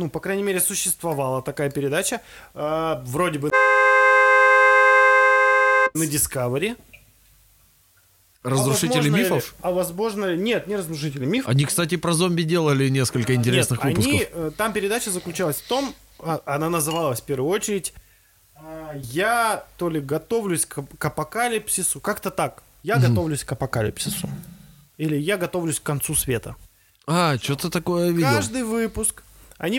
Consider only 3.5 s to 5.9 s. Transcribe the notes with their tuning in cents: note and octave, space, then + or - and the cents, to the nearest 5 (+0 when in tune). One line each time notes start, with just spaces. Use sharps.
G#4 +5 C5 +0